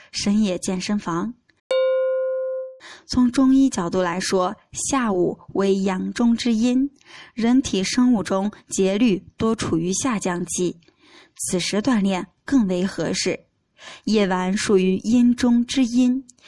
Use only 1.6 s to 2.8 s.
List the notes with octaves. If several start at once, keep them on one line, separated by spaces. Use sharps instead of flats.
C5